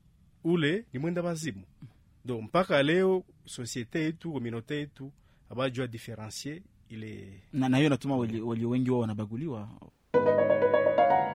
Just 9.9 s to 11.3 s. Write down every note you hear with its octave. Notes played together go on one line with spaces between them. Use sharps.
G#2 D#3 G#3 B3 B4
B4 D#5
C#5
C#5
B4
C#5
C#5
C#5 F5
F#5 A#5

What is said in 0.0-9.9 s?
ule ni mwenda wazimu. Do mpaka leo sosiete yetu kominote yetu abajua diferencie ile na na hiyo natuma walio wali wengi wao wanabaguliwa